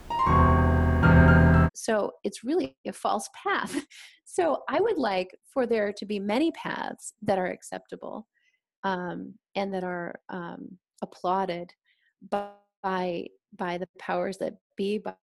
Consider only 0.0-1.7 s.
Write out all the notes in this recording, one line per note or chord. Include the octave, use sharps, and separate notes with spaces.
A#5
C6
E1 E2 C3 C#6
E1 E2 C3 F6
F6
E6